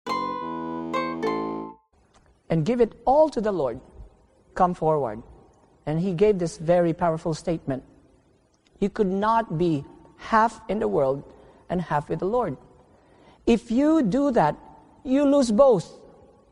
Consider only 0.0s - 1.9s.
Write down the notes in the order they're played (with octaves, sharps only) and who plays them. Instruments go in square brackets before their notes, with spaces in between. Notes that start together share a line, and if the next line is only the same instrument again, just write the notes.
[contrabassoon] F#1 [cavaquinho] B4 C6
[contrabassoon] E2
[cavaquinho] C5 C#6
[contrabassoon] A1 [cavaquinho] A4 C6